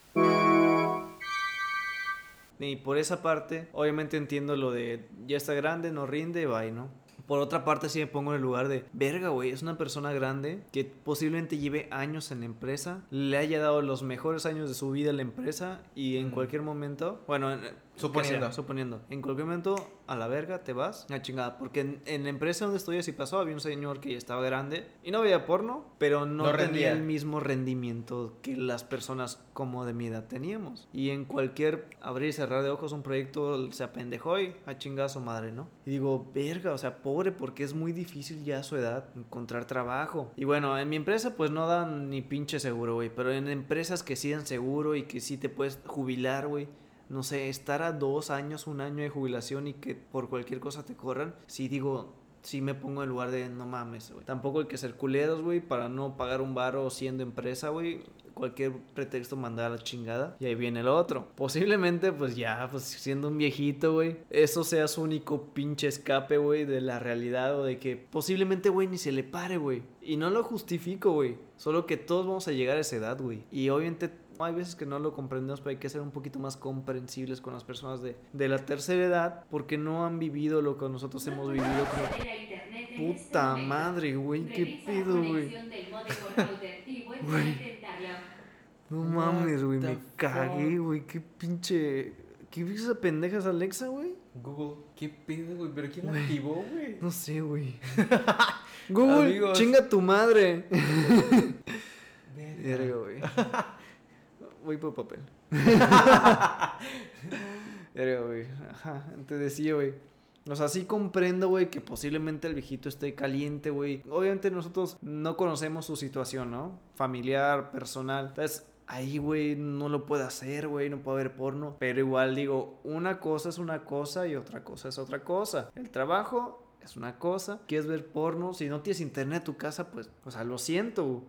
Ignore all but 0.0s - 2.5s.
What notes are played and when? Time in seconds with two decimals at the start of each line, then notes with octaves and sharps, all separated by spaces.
0.15 E3 G#3 E4 F#4 C#6 D7
1.20 D6 G6 B6 C#7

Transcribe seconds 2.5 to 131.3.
Y por esa parte, obviamente entiendo lo de ya está grande, no rinde, bye, ¿no? Por otra parte, sí me pongo en el lugar de, verga, güey, es una persona grande que posiblemente lleve años en la empresa, le haya dado los mejores años de su vida a la empresa y en cualquier momento, bueno, en- Suponiendo. suponiendo, en cualquier momento a la verga te vas, a chingada, porque en, en la empresa donde estoy así pasó, había un señor que ya estaba grande y no veía porno, pero no, No tenía rendía. el mismo rendimiento que las personas como de mi edad teníamos. Y en cualquier abrir y cerrar de ojos un proyecto se apendejó y a chingada a su madre, ¿no? Y digo, verga, o sea, pobre, porque es muy difícil ya a su edad encontrar trabajo. Y bueno, en mi empresa pues no dan ni pinche seguro, güey, pero en empresas que sí dan seguro y que sí te puedes jubilar, güey. No sé, estar a dos años, un año de jubilación y que por cualquier cosa te corran, sí digo, sí me pongo en lugar de no mames, güey. Tampoco hay que ser culeros, güey, para no pagar un varo siendo empresa, güey. Cualquier pretexto mandar a la chingada. Y ahí viene el otro. Posiblemente, pues ya, pues siendo un viejito, güey. Eso sea su único pinche escape, güey, de la realidad o de que posiblemente, güey, ni se le pare, güey. Y no lo justifico, güey. Solo que todos vamos a llegar a esa edad, güey. Y obviamente hay veces que no lo comprendemos, pero hay que ser un poquito más comprensibles con las personas de, de la tercera edad porque no han vivido lo que nosotros hemos vivido como... Puta madre, güey, qué pedo, güey. No mames, güey, me cagué, güey, qué pinche... ¿Qué viste esa pendeja Alexa, güey? Google, ¿qué pedo, güey? ¿Pero quién la Güey. activó, güey? No sé, güey. Google, Amigos. chinga tu madre. Verga, güey. Voy por papel. Verga, güey. Ajá, te decía, güey. O sea, sí comprendo, güey, que posiblemente el viejito esté caliente, güey. Obviamente nosotros no conocemos su situación, ¿no? Familiar, personal. Entonces, ahí, güey, no lo puede hacer, güey, no puede ver porno. Pero igual digo, una cosa es una cosa y otra cosa es otra cosa. El trabajo es una cosa. Quieres ver porno, si no tienes internet en tu casa, pues, o sea, lo siento.